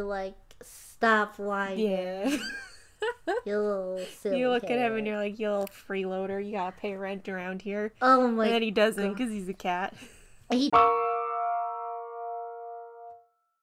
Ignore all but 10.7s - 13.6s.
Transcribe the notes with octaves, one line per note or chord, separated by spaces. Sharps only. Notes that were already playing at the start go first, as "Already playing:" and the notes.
A#4 F5 C#6 D6 E6